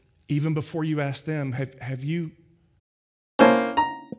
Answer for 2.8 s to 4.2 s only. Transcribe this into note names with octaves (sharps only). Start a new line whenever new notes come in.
A#3 C#4 E4 C5 C#5 A5
A#5